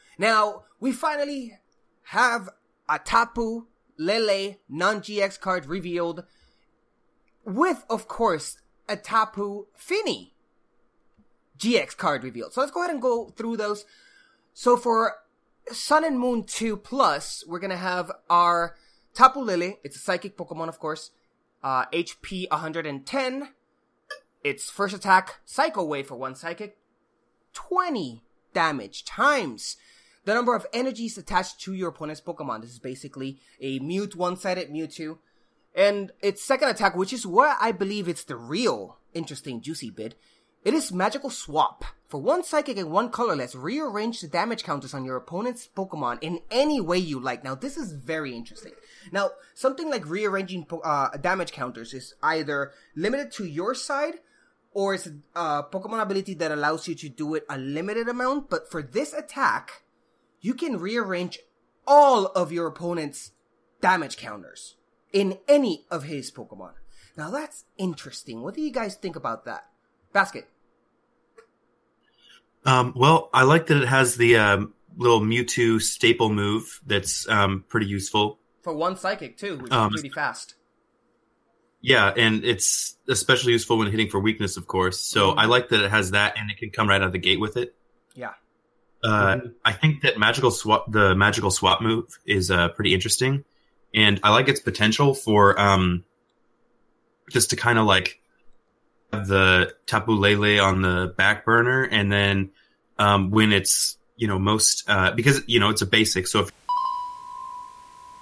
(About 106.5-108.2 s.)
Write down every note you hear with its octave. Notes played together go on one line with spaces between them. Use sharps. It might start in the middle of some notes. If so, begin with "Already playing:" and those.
B5
C6
B5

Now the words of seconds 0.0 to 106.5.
Now, we finally have a Tapu Lele non-GX card revealed with, of course, a Tapu Fini GX card revealed. So let's go ahead and go through those. So for Sun and Moon 2 Plus, we're gonna have our Tapu Lele. It's a psychic Pokemon, of course. Uh, HP 110. Its first attack, Psycho Wave for one psychic. 20 damage times the number of energies attached to your opponent's Pokemon. This is basically a Mute one-sided Mewtwo. And its second attack, which is where I believe it's the real interesting juicy bit, it is Magical Swap. For one psychic and one colorless, rearrange the damage counters on your opponent's Pokemon in any way you like. Now, this is very interesting. Now, something like rearranging uh, damage counters is either limited to your side or it's a Pokemon ability that allows you to do it a limited amount. But for this attack, you can rearrange all of your opponent's damage counters in any of his Pokemon. Now that's interesting. What do you guys think about that? Basket. Um, well, I like that it has the um, little Mewtwo staple move that's um, pretty useful. For one psychic, too, which Um, is pretty fast. Yeah, and it's especially useful when hitting for weakness, of course. So Mhm. I like that it has that, and it can come right out of the gate with it. Yeah. Uh, I think that magical swap, the magical swap move, is uh, pretty interesting, and I like its potential for um, just to kind of like have the Tapu Lele on the back burner, and then um, when it's you know most uh, because you know it's a basic, so if